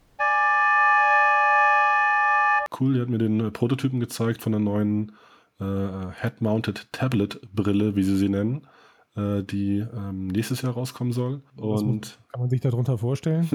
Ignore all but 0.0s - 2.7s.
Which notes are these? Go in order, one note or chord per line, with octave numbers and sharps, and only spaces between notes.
D5 G#5